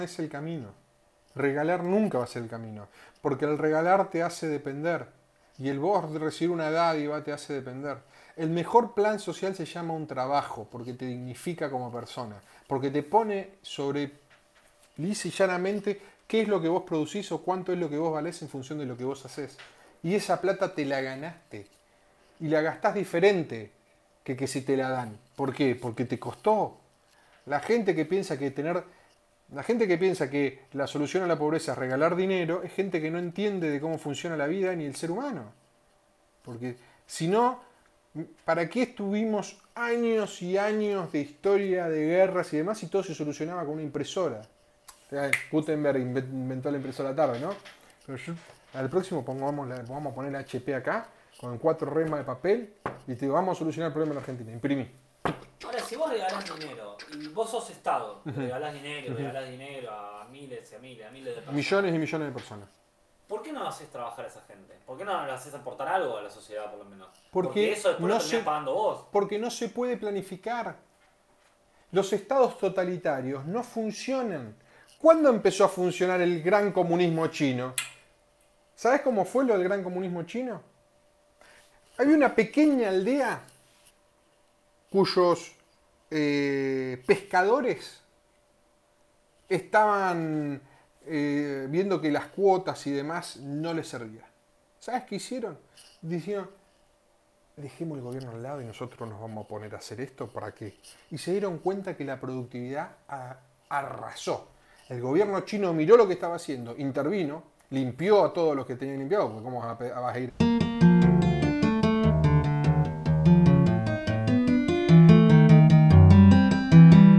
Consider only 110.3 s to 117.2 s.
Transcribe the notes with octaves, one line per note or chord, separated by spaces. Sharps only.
A#3
A#3
F3
D2
F4
D4
A3
A3
D#2
D3
D3
D#2
D#2
D#2
F3
C#3
A2
D#4
A2
B3
D4
F4
E3
A3
D#3
D#3
D#3
F#2
G3
C4
C4
E3
G3